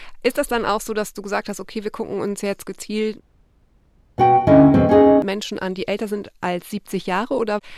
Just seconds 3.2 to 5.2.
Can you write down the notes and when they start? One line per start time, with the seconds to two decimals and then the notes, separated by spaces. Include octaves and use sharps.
4.18 B2 F#4 G5
4.47 D2 D3 C#4 E4 D#5
4.74 E2 B2 C4
4.89 C#4 D#4 G#4 D#5